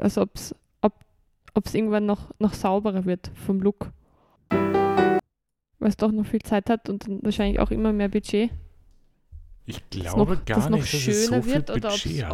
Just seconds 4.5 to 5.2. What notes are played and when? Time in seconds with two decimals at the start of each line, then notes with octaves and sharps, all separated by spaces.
4.51 G2 E3 G3 E4
4.74 G4
4.97 E3 G3 F#4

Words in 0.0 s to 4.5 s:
Also ob's, ob es irgendwann noch, noch sauberer wird vom Look.